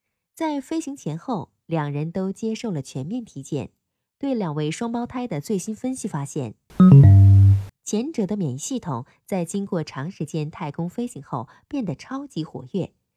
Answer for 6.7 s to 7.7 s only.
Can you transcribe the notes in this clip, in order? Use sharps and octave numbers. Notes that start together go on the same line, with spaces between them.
F#3
C#3
G2